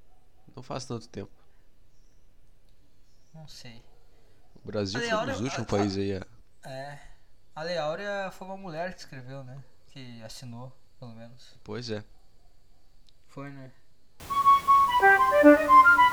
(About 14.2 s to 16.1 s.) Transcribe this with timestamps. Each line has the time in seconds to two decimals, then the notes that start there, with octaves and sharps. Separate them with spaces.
14.30 C#6
14.44 C#6
14.66 C#6
14.87 B5
15.00 G4
15.18 C6
15.31 D5
15.43 D4
15.56 D#5
15.67 C6
15.84 F6
15.96 B5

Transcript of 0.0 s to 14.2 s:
Não faz tanto tempo. Não sei. O Brasil Ali, foi um dos últimos a- países aí a... É. A Lei Áurea foi uma mulher que escreveu, né? Que assinou, pelo menos. Pois é. Foi, né?